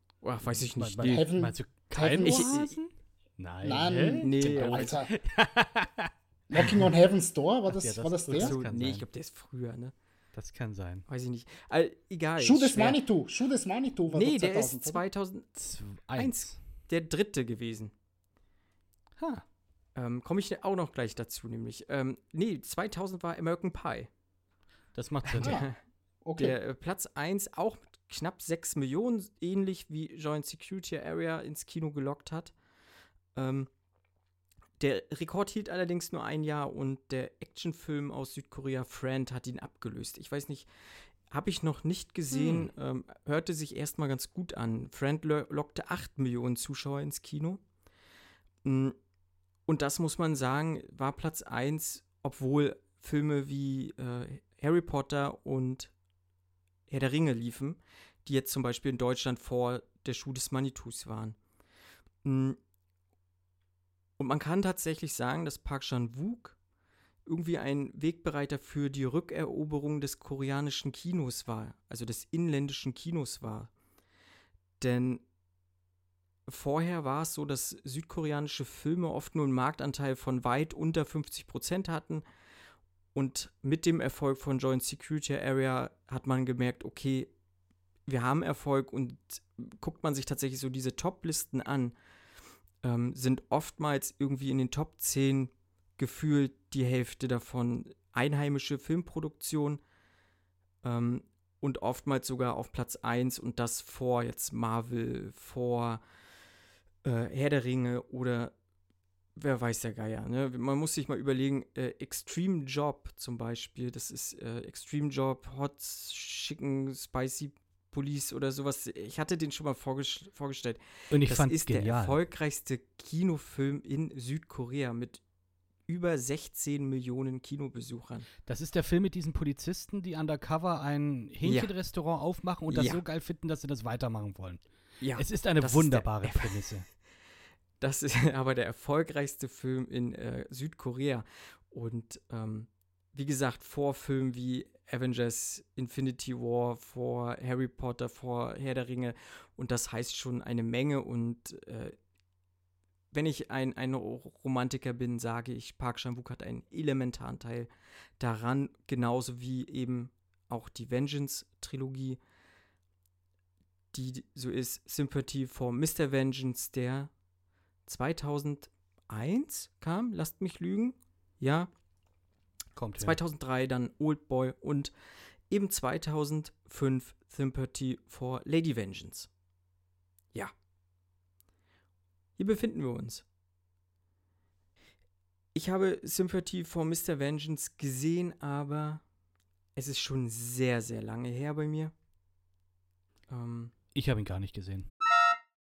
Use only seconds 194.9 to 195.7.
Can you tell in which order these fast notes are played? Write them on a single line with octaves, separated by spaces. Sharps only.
E6 A#5 F5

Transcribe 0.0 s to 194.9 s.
Oh, weiß ich nicht. Me Heaven, meinst du keinen ich, ich, Nein. Nein. Nee, Alter. Knocking on Heaven's Door, war das, ja, das war das der? So, nee, ich glaube, der ist früher, ne? Das kann sein. Weiß ich nicht. Also, egal. Schuh des Manitou. Schuh des Manitou war Nee, der ist 2001 der dritte gewesen. Ha. Ähm, Komme ich auch noch gleich dazu, nämlich. Ähm, nee, 2000 war American Pie. Das macht Sinn. Der, okay. der äh, Platz 1 auch mit knapp 6 Millionen, ähnlich wie Joint Security Area ins Kino gelockt hat. Ähm, der Rekord hielt allerdings nur ein Jahr und der Actionfilm aus Südkorea Friend hat ihn abgelöst. Ich weiß nicht, habe ich noch nicht gesehen, hm. ähm, hörte sich erstmal ganz gut an. Friend lo lockte 8 Millionen Zuschauer ins Kino. Mm, und das muss man sagen, war Platz 1, obwohl Filme wie äh, Harry Potter und Herr der Ringe liefen, die jetzt zum Beispiel in Deutschland vor der Schuh des Manitus waren. Mm, und man kann tatsächlich sagen, dass Park Chan-wook irgendwie ein Wegbereiter für die Rückeroberung des koreanischen Kinos war, also des inländischen Kinos war. Denn vorher war es so, dass südkoreanische Filme oft nur einen Marktanteil von weit unter 50 Prozent hatten Und mit dem Erfolg von Joint Security Area hat man gemerkt, okay, wir haben Erfolg und guckt man sich tatsächlich so diese Top-Listen an, ähm, sind oftmals irgendwie in den Top 10 gefühlt die Hälfte davon einheimische Filmproduktion ähm, und oftmals sogar auf Platz 1 und das vor jetzt Marvel, vor äh, Herr der Ringe oder wer weiß der Geier. Ne? Man muss sich mal überlegen, äh, Extreme Job zum Beispiel, das ist äh, Extreme Job, Hot, Chicken, Spicy Police oder sowas. Ich hatte den schon mal vorges vorgestellt. Und ich das fand ist genial. der erfolgreichste Kinofilm in Südkorea mit über 16 Millionen Kinobesuchern. Das ist der Film mit diesen Polizisten, die undercover ein Hähnchenrestaurant aufmachen und das Ja. so geil finden, dass sie das weitermachen wollen. Ja, es ist eine das ist wunderbare der- Prämisse. Das ist aber der erfolgreichste Film in äh, Südkorea. Und ähm, wie gesagt, vor Filmen wie Avengers, Infinity War, vor Harry Potter, vor Herr der Ringe. Und das heißt schon eine Menge. Und äh, wenn ich ein, ein Romantiker bin, sage ich, Park Chan-wook hat einen elementaren Teil daran, genauso wie eben auch die Vengeance-Trilogie, die so ist Sympathy for Mr. Vengeance, der 2001 kam, lasst mich lügen. Ja, Kommt her. 2003 dann Old Boy und eben 2005 Sympathy for Lady Vengeance. Ja. Hier befinden wir uns. Ich habe Sympathy for Mr. Vengeance gesehen, aber es ist schon sehr, sehr lange her bei mir. Ähm, Ich habe ihn gar nicht gesehen.